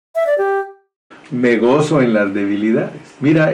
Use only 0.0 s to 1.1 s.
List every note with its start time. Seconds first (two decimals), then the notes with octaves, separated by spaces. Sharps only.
0.15 E5
0.27 D5
0.38 G4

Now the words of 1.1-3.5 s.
me gozo en las debilidades. Mira,